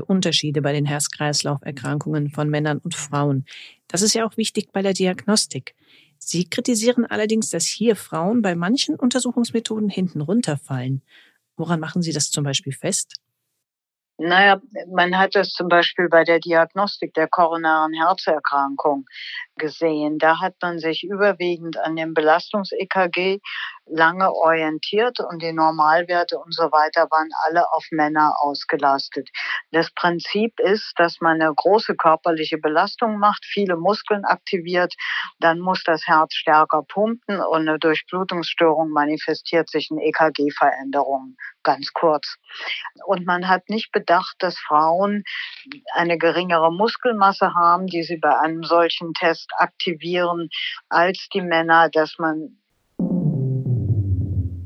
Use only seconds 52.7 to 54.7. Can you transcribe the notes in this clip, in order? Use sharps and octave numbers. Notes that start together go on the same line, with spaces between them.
F3
F3
D3
C3
B2
G2
A2
G2
F2
G2
F2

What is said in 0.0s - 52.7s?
Unterschiede bei den Herz-Kreislauf-Erkrankungen von Männern und Frauen. Das ist ja auch wichtig bei der Diagnostik. Sie kritisieren allerdings, dass hier Frauen bei manchen Untersuchungsmethoden hinten runterfallen. Woran machen Sie das zum Beispiel fest? Naja, man hat das zum Beispiel bei der Diagnostik der koronaren Herzerkrankung gesehen. Da hat man sich überwiegend an dem Belastungs-EKG lange orientiert und die Normalwerte und so weiter waren alle auf Männer ausgelastet. Das Prinzip ist, dass man eine große körperliche Belastung macht, viele Muskeln aktiviert, dann muss das Herz stärker pumpen und eine Durchblutungsstörung manifestiert sich in EKG-Veränderungen, ganz kurz. Und man hat nicht bedacht, dass Frauen eine geringere Muskelmasse haben, die sie bei einem solchen Test aktivieren, als die Männer, dass man